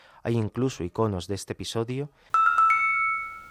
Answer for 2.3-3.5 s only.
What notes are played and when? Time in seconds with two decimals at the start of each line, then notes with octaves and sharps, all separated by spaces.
2.34 E6
2.46 F6
2.58 E6
2.70 C#7